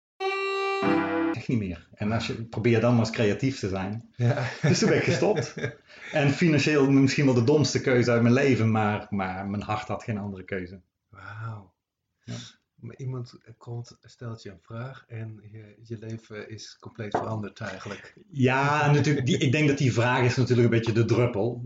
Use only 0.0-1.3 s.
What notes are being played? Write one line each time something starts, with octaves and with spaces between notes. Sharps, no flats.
G4
G2 E3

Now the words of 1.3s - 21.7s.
echt niet meer. En als je probeer dan maar eens creatief te zijn. Ja. Dus toen ben ik gestopt. En financieel misschien wel de domste keuze uit mijn leven, maar, maar mijn hart had geen andere keuze. Wauw. Ja. Maar iemand komt, stelt je een vraag en je, je leven is compleet veranderd eigenlijk. Ja, natuurlijk, die, ik denk dat die vraag is natuurlijk een beetje de druppel.